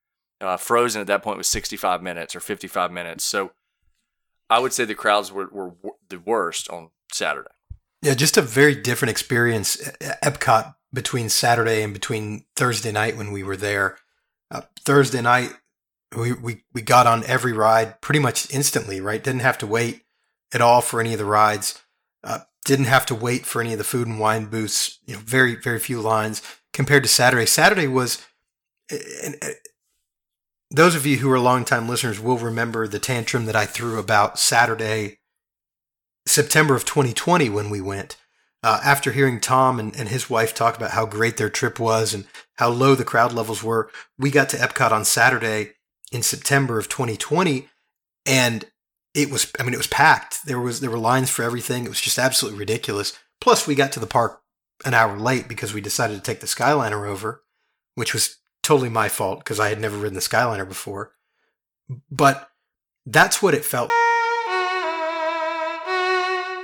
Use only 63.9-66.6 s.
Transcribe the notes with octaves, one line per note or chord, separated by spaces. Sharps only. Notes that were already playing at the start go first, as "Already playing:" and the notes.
Already playing: A#4
F#4
E4
F#4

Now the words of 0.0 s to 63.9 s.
Uh, Frozen at that point was 65 minutes or 55 minutes. So I would say the crowds were, were the worst on Saturday. Yeah, just a very different experience Epcot between Saturday and between Thursday night when we were there. Uh, Thursday night, we, we, we got on every ride pretty much instantly, right? Didn't have to wait at all for any of the rides. Uh, didn't have to wait for any of the food and wine booths. You know, very, very few lines compared to Saturday. Saturday was, and, and those of you who are longtime listeners will remember the tantrum that I threw about Saturday, September of 2020 when we went. Uh, after hearing Tom and, and his wife talk about how great their trip was and how low the crowd levels were, we got to Epcot on Saturday in September of 2020, and it was I mean it was packed. There was there were lines for everything. It was just absolutely ridiculous. Plus, we got to the park an hour late because we decided to take the Skyliner over, which was totally my fault because I had never ridden the Skyliner before. But that's what it felt